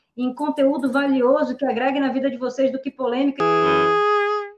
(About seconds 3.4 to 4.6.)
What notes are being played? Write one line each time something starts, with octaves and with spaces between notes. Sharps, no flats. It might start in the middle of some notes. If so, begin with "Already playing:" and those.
Already playing: E3 G#4
F#2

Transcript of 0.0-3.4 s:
em conteúdo valioso que agregue na vida de vocês do que polêmica.